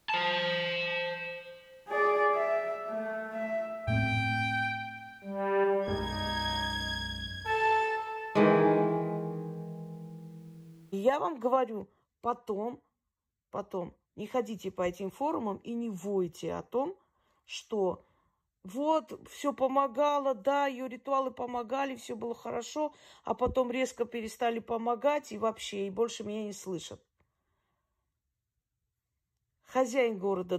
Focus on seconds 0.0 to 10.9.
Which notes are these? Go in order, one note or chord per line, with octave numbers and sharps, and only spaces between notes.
C5 A5
G#4 D5
E5
A3
E5
A2 A3 C4 G5
G3
B1 F#2 G#3 D#4 G#6
A4 A5
D#3 E3 G#3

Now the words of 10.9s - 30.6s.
я вам говорю, потом, потом, не ходите по этим форумам и не войте о том, что вот, все помогало, да, ее ритуалы помогали, все было хорошо, а потом резко перестали помогать и вообще, и больше меня не слышат. Хозяин города